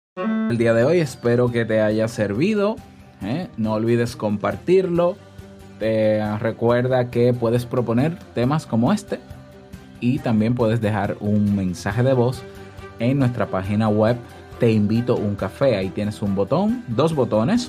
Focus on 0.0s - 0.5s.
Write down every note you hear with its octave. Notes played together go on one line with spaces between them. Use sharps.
F#3
A3